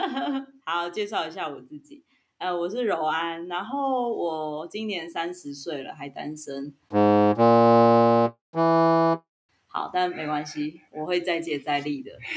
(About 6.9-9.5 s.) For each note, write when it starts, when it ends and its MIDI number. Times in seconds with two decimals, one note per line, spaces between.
6.93 7.31 44
7.38 8.26 46
8.55 9.13 52